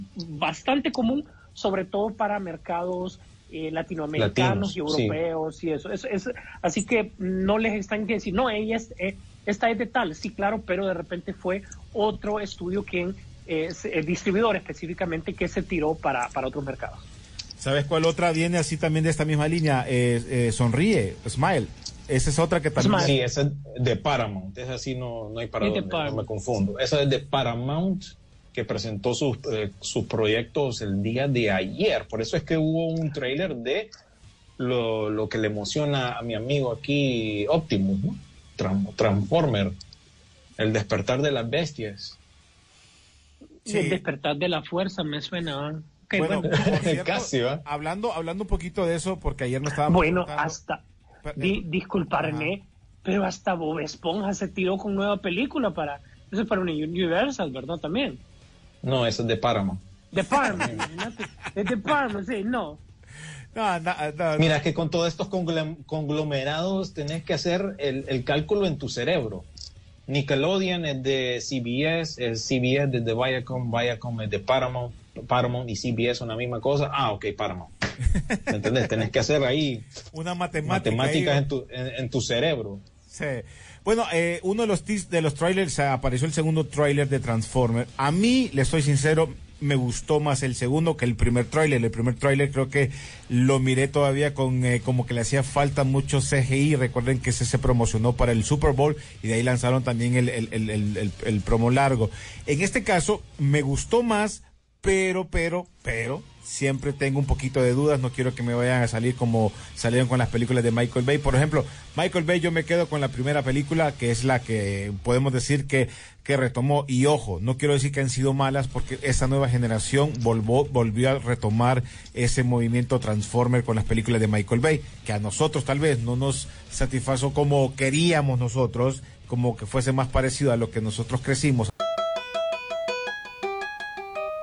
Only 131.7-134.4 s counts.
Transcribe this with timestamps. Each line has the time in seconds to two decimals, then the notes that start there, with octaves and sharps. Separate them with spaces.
131.80 E5
131.98 E5
132.16 B4
132.34 E5
132.52 B4
132.70 E5
132.88 B4
133.07 G#5
133.25 B4
133.43 G4
133.61 G#5
133.80 G#5
133.97 G4
134.15 D#5